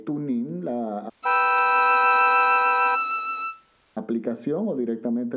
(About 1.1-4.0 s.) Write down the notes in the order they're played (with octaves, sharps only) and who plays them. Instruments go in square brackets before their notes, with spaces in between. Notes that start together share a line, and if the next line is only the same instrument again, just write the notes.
[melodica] B4 G5 [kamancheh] E6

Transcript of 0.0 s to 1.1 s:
TuneIn, la